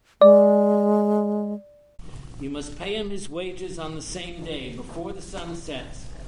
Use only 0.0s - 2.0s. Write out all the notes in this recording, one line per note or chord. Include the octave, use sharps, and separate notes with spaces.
G#3 D5